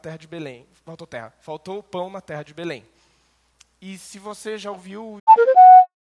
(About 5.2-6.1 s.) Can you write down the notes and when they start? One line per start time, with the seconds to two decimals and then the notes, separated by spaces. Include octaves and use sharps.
5.28 A5
5.37 A#4
5.46 C5
5.56 F#5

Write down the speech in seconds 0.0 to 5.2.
terra de Belém, faltou terra, faltou pão na terra de Belém. E se você já ouviu,